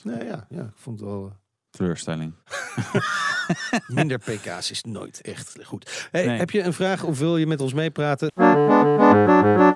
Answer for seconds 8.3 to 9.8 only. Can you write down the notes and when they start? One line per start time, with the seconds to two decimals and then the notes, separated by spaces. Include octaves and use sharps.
8.38 F#3 A#3 D4
8.53 D3
8.67 G#3 B3 D4
8.82 D3
8.97 G#3 B3 D4
9.11 G#2
9.26 F#3 D4
9.41 G#2
9.55 F#3 D4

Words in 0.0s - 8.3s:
Nou ja, ja, ik vond het wel... eh, Teleurstelling. Minder pk's is nooit echt goed. Hey, Nee. Heb je een vraag of wil je met ons meepraten?